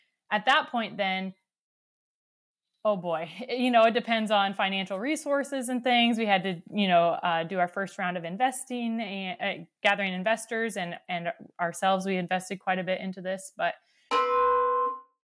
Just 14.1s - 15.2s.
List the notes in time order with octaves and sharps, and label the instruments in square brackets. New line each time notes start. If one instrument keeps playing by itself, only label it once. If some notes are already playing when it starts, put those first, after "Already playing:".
[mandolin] C4 B4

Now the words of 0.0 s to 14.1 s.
at that point, then, oh boy, you know, it depends on financial resources and things. We had to, you know, uh, do our first round of investing and uh, gathering investors and and ourselves. We invested quite a bit into this, but